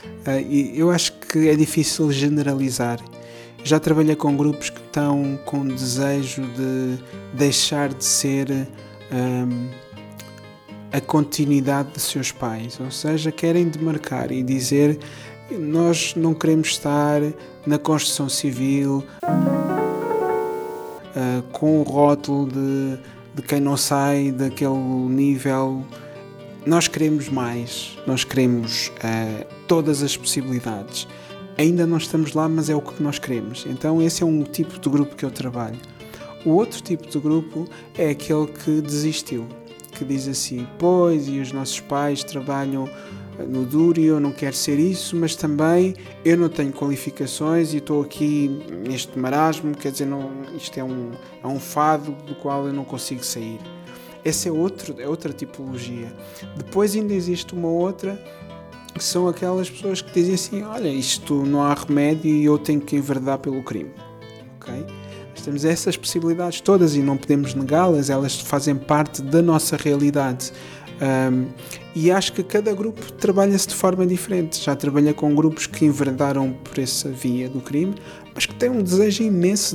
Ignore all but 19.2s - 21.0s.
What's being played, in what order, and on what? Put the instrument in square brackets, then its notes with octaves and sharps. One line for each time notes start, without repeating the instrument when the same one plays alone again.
[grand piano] F4
[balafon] D#3 F#3 C4 [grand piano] D#4
[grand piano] C#4
D#4
F#4
A4
A#4
A4
F#4
A4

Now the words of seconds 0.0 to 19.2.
Uh, eu acho que é difícil generalizar. Já trabalhei com grupos que estão com desejo de deixar de ser um, a continuidade de seus pais, ou seja, querem demarcar e dizer nós não queremos estar na construção civil